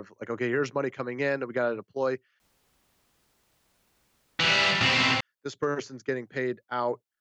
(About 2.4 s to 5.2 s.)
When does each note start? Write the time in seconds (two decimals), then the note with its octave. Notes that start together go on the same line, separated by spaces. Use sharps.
4.40 E3 G3
4.81 B2 C4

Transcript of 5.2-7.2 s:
This person's getting paid out